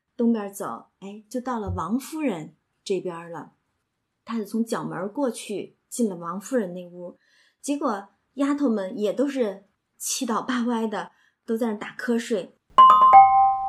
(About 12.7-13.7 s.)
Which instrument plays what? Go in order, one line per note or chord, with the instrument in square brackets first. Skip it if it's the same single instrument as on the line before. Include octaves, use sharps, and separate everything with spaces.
[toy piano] C6
D#6
C6
G5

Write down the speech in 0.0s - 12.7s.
东边走，哎，就到了王夫人这边了。他就从角门过去，进了王夫人那屋，结果丫头们也都是七倒八歪的，都在那打瞌睡。